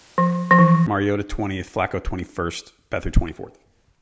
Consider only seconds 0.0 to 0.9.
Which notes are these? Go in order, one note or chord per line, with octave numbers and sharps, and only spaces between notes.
F3
F3
E3